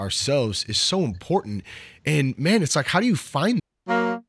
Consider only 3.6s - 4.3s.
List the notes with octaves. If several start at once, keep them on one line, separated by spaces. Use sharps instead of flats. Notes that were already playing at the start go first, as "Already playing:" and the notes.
F#3 A#3